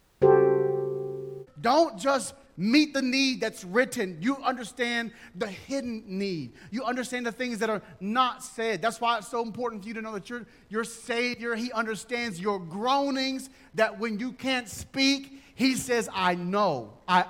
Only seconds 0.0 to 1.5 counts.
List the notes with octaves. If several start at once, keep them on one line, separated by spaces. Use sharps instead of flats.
C#3 F#4 G4 A4 C5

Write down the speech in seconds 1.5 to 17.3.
don't just meet the need that's written. You understand the hidden need. You understand the things that are not said. That's why it's so important for you to know that your, your Savior, He understands your groanings, that when you can't speak, He says, I know. I,